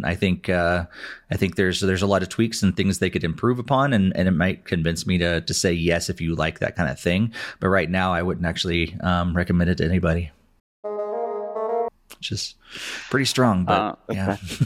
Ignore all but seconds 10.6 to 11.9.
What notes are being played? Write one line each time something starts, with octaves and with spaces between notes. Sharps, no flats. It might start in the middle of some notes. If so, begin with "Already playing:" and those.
G#3
G#3
A#3
G#3
A3
A#3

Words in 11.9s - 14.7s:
which is pretty strong. But uh, yeah,